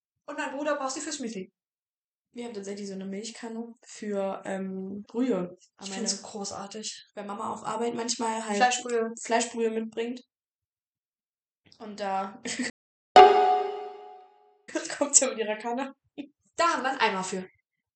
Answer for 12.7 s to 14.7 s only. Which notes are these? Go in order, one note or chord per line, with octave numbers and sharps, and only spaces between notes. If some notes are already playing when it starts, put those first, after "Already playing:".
G4 G#4 F#5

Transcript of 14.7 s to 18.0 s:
kommt sie mit ihrer Kanne. Da haben wir einen Eimer für.